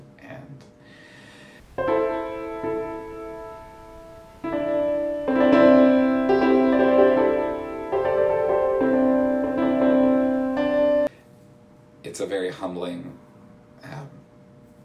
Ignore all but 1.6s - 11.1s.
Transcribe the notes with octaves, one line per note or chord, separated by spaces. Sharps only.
C5
E4 A4
E4 A4
E4
D4
C4
E4
D4
C4 E4
G4
C4 E4
D5
G4 C5
D4 G4
E4 A4
G4 C5
A4 D5
A4 D5
A4 D5
G4 C5
C4 E4
D4
C4
E4
D4
C4
D4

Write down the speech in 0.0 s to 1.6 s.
And